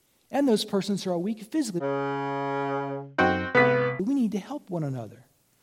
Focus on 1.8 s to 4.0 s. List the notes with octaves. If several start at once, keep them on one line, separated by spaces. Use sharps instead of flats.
C#3
F#2 C4 D#4 F#4 G5
G#1 C3 B3 B4 B6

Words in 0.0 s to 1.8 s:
and those persons who are weak physically.